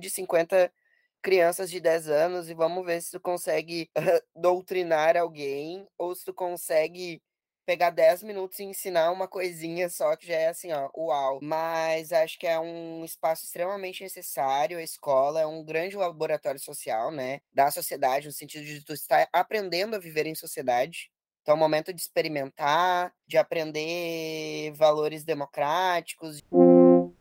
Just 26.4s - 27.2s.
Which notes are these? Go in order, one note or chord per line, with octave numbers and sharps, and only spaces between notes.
F3 C4 F4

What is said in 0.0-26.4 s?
de 50 crianças de 10 anos e vamos ver se tu consegue doutrinar alguém ou se tu consegue pegar 10 minutos e ensinar uma coisinha só que já é assim, ó, uau. Mas acho que é um espaço extremamente necessário. A escola é um grande laboratório social, né, da sociedade, no sentido de tu estar aprendendo a viver em sociedade. Então, é um momento de experimentar, de aprender valores democráticos,